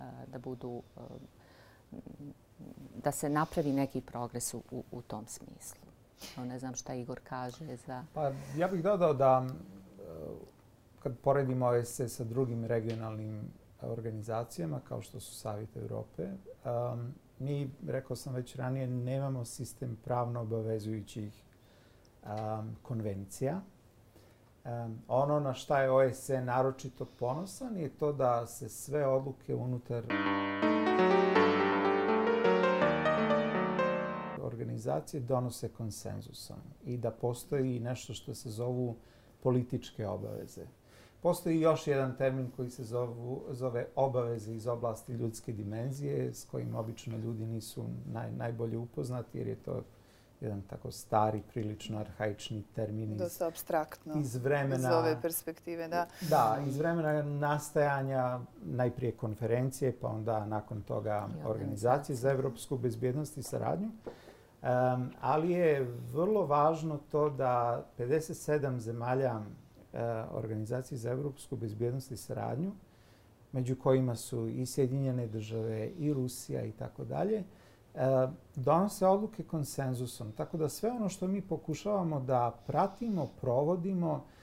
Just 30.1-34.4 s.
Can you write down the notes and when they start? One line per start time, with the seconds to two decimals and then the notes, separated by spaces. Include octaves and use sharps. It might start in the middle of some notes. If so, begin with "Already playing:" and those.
Already playing: G2 D#4
30.26 G2
30.62 A3 D#4
30.86 F#4
30.99 F#3
31.11 G4
31.35 G2 A4
31.60 G4
31.72 G2
31.85 G4
32.08 A3 G4
32.27 A#4
32.44 F#3 A#4
32.63 C5
32.81 D#2 D5
33.05 D#5
33.18 A3
33.30 D5
33.55 F#3
33.79 C5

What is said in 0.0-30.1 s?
da budu da se napravi neki progres u, u tom smislu. No, Ne znam šta Igor kaže za... Pa ja bih dodao da e, kad poredimo OSCE sa drugim regionalnim e, organizacijama kao što su Savjet Europe, um, e, mi, rekao sam već ranije, nemamo sistem pravno obavezujućih um, konvencija. Um, ono na šta je OSCE naročito ponosan je to da se sve odluke unutar